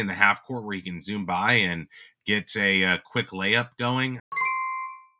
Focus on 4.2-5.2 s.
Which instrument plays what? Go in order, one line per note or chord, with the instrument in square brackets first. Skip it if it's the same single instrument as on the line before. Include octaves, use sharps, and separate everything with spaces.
[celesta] C#6
C7
C6
D7